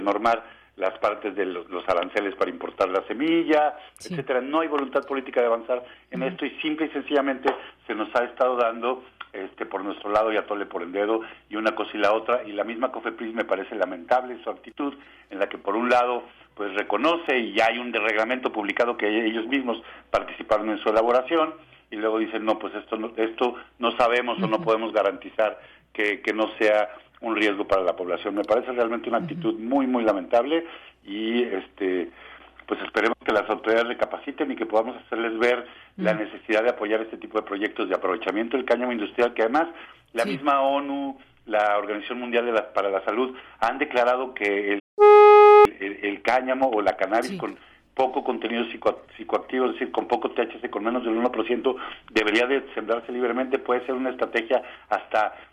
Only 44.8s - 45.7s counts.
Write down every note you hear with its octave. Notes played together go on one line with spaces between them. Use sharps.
G#4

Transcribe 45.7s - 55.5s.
el, cáñamo o la cannabis con poco contenido psicoactivo, es decir, con poco THC, con menos del 1%, debería de sembrarse libremente, puede ser una estrategia hasta